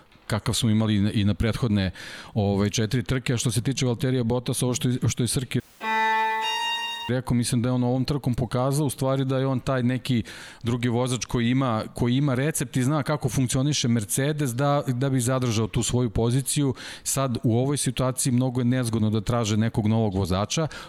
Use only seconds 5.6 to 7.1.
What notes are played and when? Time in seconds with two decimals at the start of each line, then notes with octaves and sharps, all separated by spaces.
5.81 A3
6.42 A#5